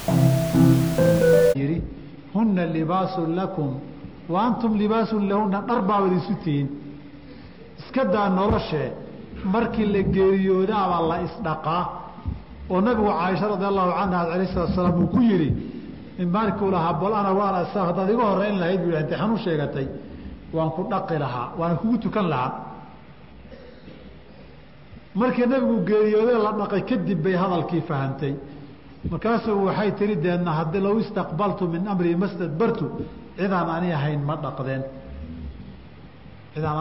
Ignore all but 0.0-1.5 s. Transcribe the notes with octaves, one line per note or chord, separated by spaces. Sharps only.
F2 C3 E3 E5
F2 C3 E3
A2 E3 C5
B4
D5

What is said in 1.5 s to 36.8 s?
yidhi hunna libaasun lakum wa antum libaasun lahunna dhar baabad isu tihiin. Iska daa noloshee markii la geeriyoodaaba la isdhaqaa oo nabigu caaisha radi allahu canha alayh salatu salaam uu ku yidhi in maalinkuu lahaa bal ana waana sa haddaad iga horeyn lahayd bu intay xanuun sheegatay waan ku dhaqi lahaa waana kugu tukan lahaa. Markii nabigu geeriyooday la dhaqay kadib bay hadalkii fahamtay markaasuu waxay tiri deedna haddii low istaqbaltu min amrii mastadbartu cidaan ani ahayn ma dhaqdeen. Cidaan